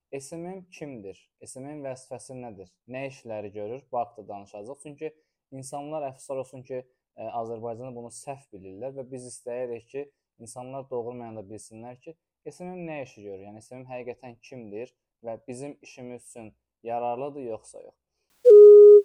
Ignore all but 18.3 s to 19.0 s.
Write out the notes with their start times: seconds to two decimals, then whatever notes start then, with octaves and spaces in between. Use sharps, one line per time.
18.45 B4
18.50 G#4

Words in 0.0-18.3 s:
SMM kimdir? SMM vəzifəsi nədir? Nə işləri görür? Bu haqqda danışacağıq. Çünki insanlar əfsuslar olsun ki, ə, Azərbaycanda bunu səhv bilirlər və biz istəyirik ki, insanlar doğru mənada bilsinlər ki, SMM nə işi görür? Yəni SMM həqiqətən kimdir və bizim işimiz üçün yararlıdır yoxsa yox?